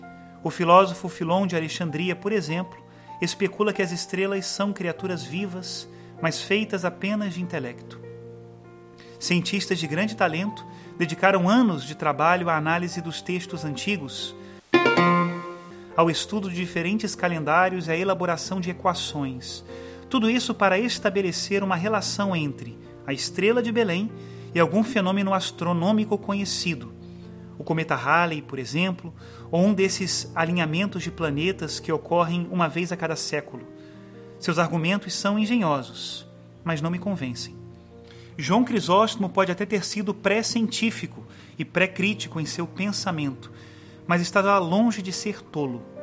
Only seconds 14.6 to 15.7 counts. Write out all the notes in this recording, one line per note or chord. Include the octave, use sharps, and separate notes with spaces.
F4
A#4
F3